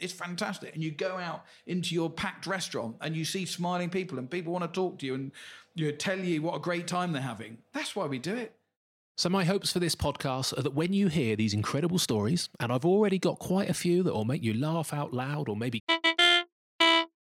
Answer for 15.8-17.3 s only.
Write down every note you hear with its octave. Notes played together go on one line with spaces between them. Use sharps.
E4
E4
F4
E4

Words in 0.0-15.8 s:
It's fantastic. And you go out into your packed restaurant and you see smiling people, and people want to talk to you and you know, tell you what a great time they're having. That's why we do it. So, my hopes for this podcast are that when you hear these incredible stories, and I've already got quite a few that will make you laugh out loud or maybe